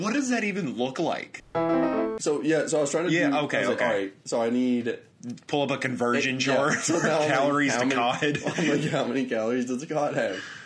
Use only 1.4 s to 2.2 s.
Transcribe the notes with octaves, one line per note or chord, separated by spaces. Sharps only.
E3 E4
C4 E4
D#4
A3 E4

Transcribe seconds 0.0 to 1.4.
What does that even look like?